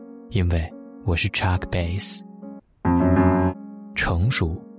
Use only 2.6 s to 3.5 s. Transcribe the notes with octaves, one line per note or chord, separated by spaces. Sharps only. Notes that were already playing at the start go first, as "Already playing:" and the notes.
F2
F#2
F#2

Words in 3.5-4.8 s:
成熟